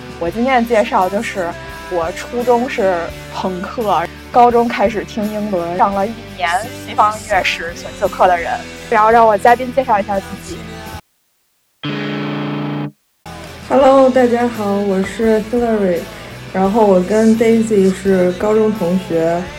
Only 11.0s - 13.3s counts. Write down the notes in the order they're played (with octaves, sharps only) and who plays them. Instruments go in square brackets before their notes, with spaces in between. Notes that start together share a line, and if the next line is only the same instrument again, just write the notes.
[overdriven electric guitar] D3 G#3